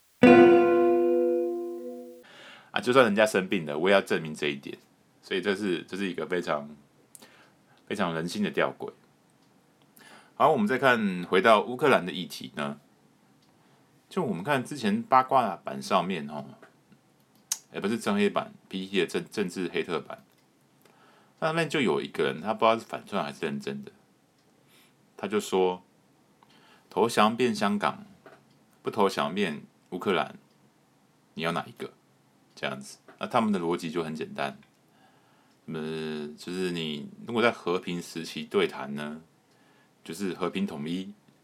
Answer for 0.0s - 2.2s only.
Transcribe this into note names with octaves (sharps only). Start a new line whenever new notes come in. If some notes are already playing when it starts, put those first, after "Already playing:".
B3 F4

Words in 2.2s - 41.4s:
啊，就算人家生病了，我也要证明这一点。所以这是这是一个非常非常人性的吊诡。好，我们再看回到乌克兰的议题呢，就我们看之前八卦版上面哦。也不是真黑板，PTT 的政政治黑特版，那上面就有一个人，他不知道是反串还是认真的，他就说投降变香港，不投降变乌克兰，你要哪一个？这样子，那他们的逻辑就很简单，呃，就是你如果在和平时期对谈呢，就是和平统一，